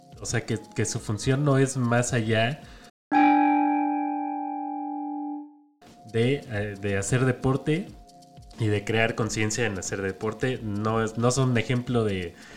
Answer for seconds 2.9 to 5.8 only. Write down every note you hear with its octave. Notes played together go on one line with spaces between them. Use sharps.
D4 G5 G#5